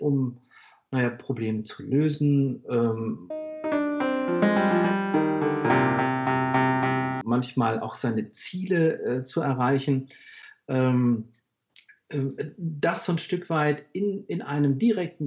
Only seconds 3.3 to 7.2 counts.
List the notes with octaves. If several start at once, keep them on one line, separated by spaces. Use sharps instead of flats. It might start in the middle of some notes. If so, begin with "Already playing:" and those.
Already playing: D#4
D#4
D4
C4
F3
G#3
G3
F3
G3
D#3
D3
A#2
C3
C3
C3
C3
C3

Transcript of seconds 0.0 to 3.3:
um naja, Probleme zu lösen, ähm,